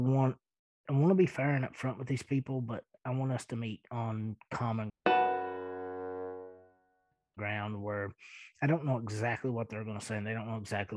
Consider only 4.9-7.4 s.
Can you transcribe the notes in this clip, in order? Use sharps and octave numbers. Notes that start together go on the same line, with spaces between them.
F#2 F#4 B4 F#5 A5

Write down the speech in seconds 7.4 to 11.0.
ground where I don't know exactly what they're going to say and they don't know exactly